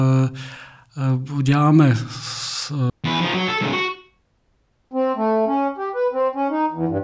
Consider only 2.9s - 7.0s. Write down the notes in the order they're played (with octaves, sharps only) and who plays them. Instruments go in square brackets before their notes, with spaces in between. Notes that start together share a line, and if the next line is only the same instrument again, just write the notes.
[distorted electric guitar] E2 B4
F3 D#4
F#3
A4
G#2 C#3
F#4
[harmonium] C4
A3
C#4
G4
B4
C4
C#4
D#4
E2
G2